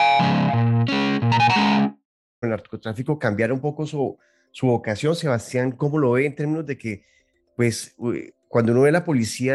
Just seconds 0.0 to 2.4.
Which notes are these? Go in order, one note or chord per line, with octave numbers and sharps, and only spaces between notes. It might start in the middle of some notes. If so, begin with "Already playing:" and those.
Already playing: F5 G#5
C#3 F3 G#3 C#4
A#2
G#3 C#4
A#2
A#5
G#5
F#5 A#5
G#3 C#4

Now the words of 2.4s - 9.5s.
el narcotráfico cambiara un poco su, su vocación. Sebastián, ¿cómo lo ve en términos de que, pues, cuando uno ve la policía,